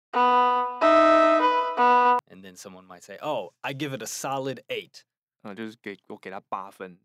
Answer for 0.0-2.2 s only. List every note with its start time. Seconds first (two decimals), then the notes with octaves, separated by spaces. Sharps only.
0.14 B3
0.81 D#4 E5
1.41 B4
1.77 B3